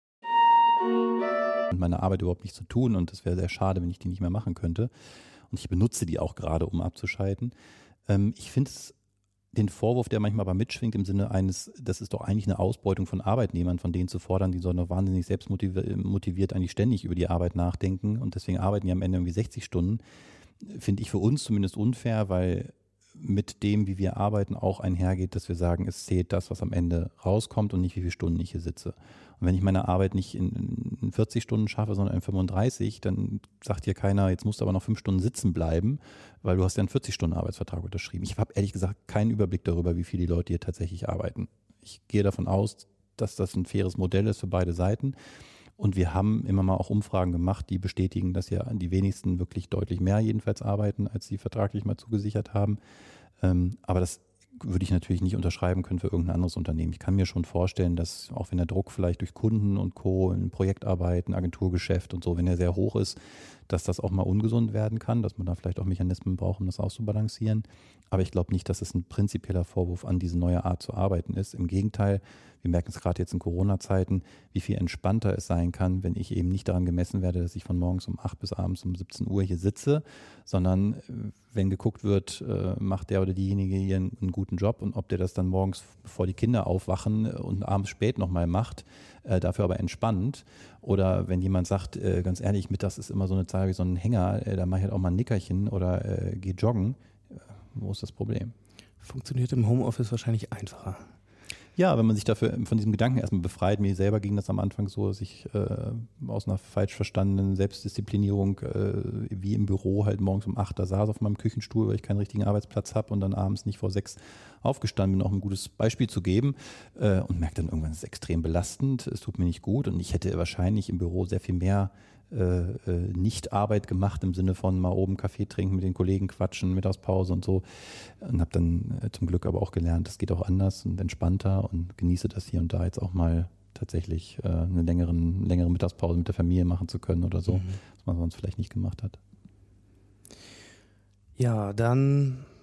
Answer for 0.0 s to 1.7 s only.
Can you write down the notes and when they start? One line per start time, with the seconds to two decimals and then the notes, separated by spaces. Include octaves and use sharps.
0.25 A#5
0.79 A#3 F#4
1.20 D5 E5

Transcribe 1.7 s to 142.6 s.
mit meiner Arbeit überhaupt nichts zu tun und das wäre sehr schade, wenn ich die nicht mehr machen könnte und ich benutze die auch gerade, um abzuschalten. Ähm, ich finde es den Vorwurf, der manchmal aber mitschwingt im Sinne eines, das ist doch eigentlich eine Ausbeutung von Arbeitnehmern, von denen zu fordern, die sollen doch wahnsinnig selbstmotiviert eigentlich ständig über die Arbeit nachdenken und deswegen arbeiten die am Ende irgendwie 60 Stunden, finde ich für uns zumindest unfair, weil mit dem, wie wir arbeiten, auch einhergeht, dass wir sagen, es zählt das, was am Ende rauskommt und nicht, wie viele Stunden ich hier sitze. Und wenn ich meine Arbeit nicht in, in 40 Stunden schaffe, sondern in 35, dann sagt hier keiner, jetzt musst du aber noch fünf Stunden sitzen bleiben, weil du hast ja einen 40-Stunden-Arbeitsvertrag unterschrieben. Ich habe ehrlich gesagt keinen Überblick darüber, wie viele Leute hier tatsächlich arbeiten. Ich gehe davon aus, dass das ein faires Modell ist für beide Seiten. Und wir haben immer mal auch Umfragen gemacht, die bestätigen, dass ja die wenigsten wirklich deutlich mehr jedenfalls arbeiten, als sie vertraglich mal zugesichert haben. Ähm, aber das würde ich natürlich nicht unterschreiben können für irgendein anderes Unternehmen. Ich kann mir schon vorstellen, dass auch wenn der Druck vielleicht durch Kunden und Co. in Projektarbeiten, Agenturgeschäft und so, wenn er sehr hoch ist, dass das auch mal ungesund werden kann, dass man da vielleicht auch Mechanismen braucht, um das auszubalancieren. Aber ich glaube nicht, dass es ein prinzipieller Vorwurf an diese neue Art zu arbeiten ist. Im Gegenteil, wir merken es gerade jetzt in Corona-Zeiten, wie viel entspannter es sein kann, wenn ich eben nicht daran gemessen werde, dass ich von morgens um acht bis abends um 17 Uhr hier sitze, sondern äh, wenn geguckt wird, äh, macht der oder diejenige hier einen, guten Job und ob der das dann morgens, bevor die Kinder aufwachen äh, und abends spät nochmal macht, dafür aber entspannt. Oder wenn jemand sagt, ganz ehrlich, mittags ist immer so eine Zahl wie so ein Hänger, da mache ich halt auch mal ein Nickerchen oder gehe joggen. Wo ist das Problem? Funktioniert im Homeoffice wahrscheinlich einfacher. Ja, wenn man sich dafür von diesem Gedanken erstmal befreit, mir selber ging das am Anfang so, dass ich äh, aus einer falsch verstandenen Selbstdisziplinierung äh, wie im Büro halt morgens um acht da saß auf meinem Küchenstuhl, weil ich keinen richtigen Arbeitsplatz habe und dann abends nicht vor sechs aufgestanden bin, auch ein gutes Beispiel zu geben äh, und merke dann irgendwann, es ist extrem belastend, es tut mir nicht gut und ich hätte wahrscheinlich im Büro sehr viel mehr äh, äh, nicht Arbeit gemacht im Sinne von mal oben Kaffee trinken, mit den Kollegen quatschen, Mittagspause und so. Und habe dann äh, zum Glück aber auch gelernt, das geht auch anders und entspannter und genieße das hier und da jetzt auch mal tatsächlich äh, eine längeren, längere Mittagspause mit der Familie machen zu können oder so, mhm. was man sonst vielleicht nicht gemacht hat. Ja, dann